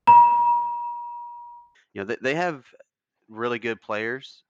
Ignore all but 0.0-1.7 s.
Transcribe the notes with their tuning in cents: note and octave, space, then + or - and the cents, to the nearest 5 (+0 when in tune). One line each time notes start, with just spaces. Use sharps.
A#5 +40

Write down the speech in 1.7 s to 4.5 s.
you know, they, they have really good players.